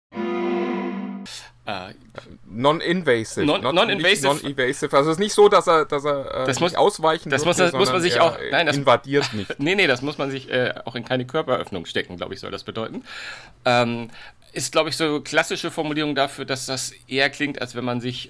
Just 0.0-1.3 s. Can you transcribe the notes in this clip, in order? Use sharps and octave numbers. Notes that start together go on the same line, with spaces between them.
G3 A3 B3 F4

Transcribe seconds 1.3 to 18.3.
Äh, non-invasive. Non-invasive. Non non-invasive. Also es ist nicht so, dass er, dass er äh, das muss, ausweichen Das muss, muss man sich auch. Nein, das invadiert nicht. nee, nee, das muss man sich äh, auch in keine Körperöffnung stecken, glaube ich, soll das bedeuten. Ähm, ist, glaube ich, so klassische Formulierung dafür, dass das eher klingt, als wenn man sich